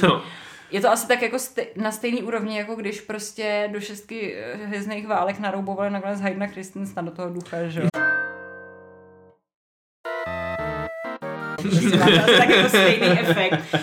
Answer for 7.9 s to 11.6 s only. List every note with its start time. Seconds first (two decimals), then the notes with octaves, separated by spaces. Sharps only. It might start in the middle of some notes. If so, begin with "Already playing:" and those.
7.94 F#2 C#3 D#4 C5
10.05 F4 A#4 B4 E5
10.26 F2 D#5 A5
10.58 D2 D#3 A4
11.04 A#3 C4 E4
11.22 D#3 G3 A#3 C#5
11.40 F6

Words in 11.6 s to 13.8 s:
Prostě má to asi tak jako stejný efekt.